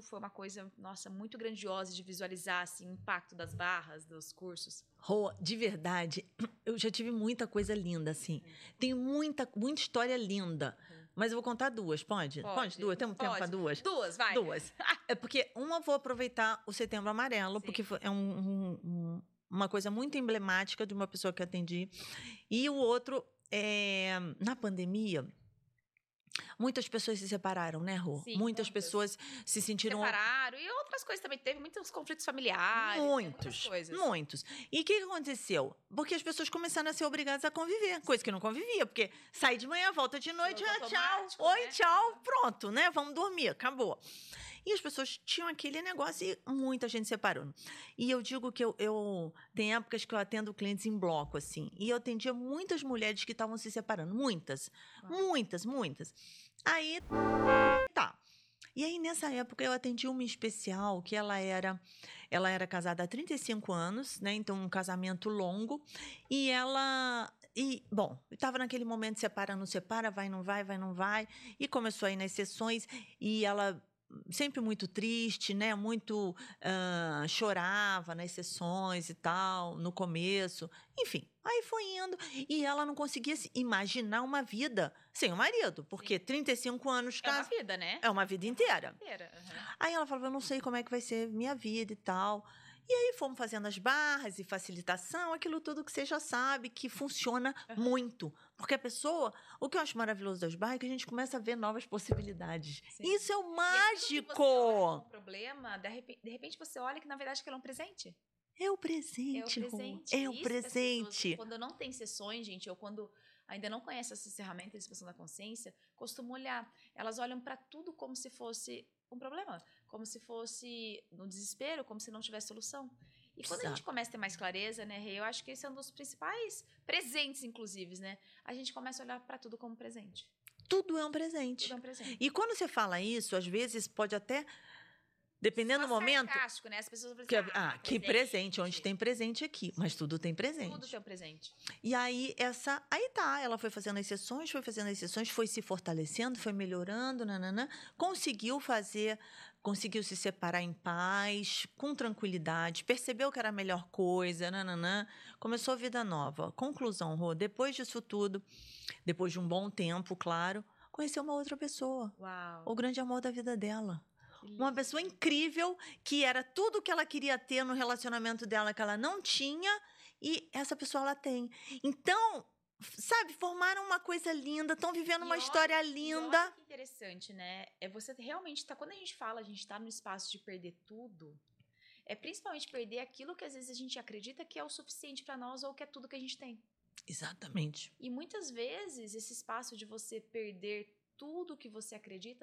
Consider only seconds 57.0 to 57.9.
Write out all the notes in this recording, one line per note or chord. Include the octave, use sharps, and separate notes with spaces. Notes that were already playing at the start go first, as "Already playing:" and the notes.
A2 C4 D4 G4
C#4 C5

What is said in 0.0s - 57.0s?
foi uma coisa, nossa, muito grandiosa de visualizar assim, o impacto das barras, dos cursos? Rô, de verdade, eu já tive muita coisa linda, assim. Tem muita, muita história linda. Mas eu vou contar duas, pode? Pode? Duas? Temos tempo Pode. para duas? Duas, vai. Duas. É porque uma eu vou aproveitar o Setembro Amarelo, Sim. porque é um- um- um- uma coisa muito emblemática de uma pessoa que eu atendi. E o outro é na pandemia. Muitas pessoas se separaram, né, Rô? Sim, muitas muitas. pessoas se sentiram Separaram e outras coisas também. Teve muitos conflitos familiares. Muitos, muitos. E o que, aconteceu? Porque as pessoas começaram a ser obrigadas a conviver, coisa que não convivia, porque sai de manhã, volta de noite, ah, tchau, automático, oi, né? tchau, pronto, né? Vamos dormir, acabou. E as pessoas tinham aquele negócio e muita gente separando. E eu digo que eu, eu tem épocas que eu atendo clientes em bloco, assim, e eu atendia muitas mulheres que estavam se separando, muitas, Ah. muitas, muitas. Aí